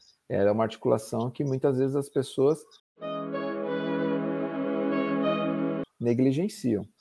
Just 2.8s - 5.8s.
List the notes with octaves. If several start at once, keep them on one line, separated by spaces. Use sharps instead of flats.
E3 G#3 C#4 D#5
C#5
B4
C#5
D#5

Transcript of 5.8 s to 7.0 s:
negligenciam